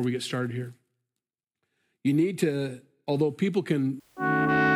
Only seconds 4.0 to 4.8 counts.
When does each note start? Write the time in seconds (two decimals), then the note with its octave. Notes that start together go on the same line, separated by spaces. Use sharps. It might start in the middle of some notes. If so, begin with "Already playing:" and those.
4.18 D#3 A3 C#4 F#4
4.45 F#4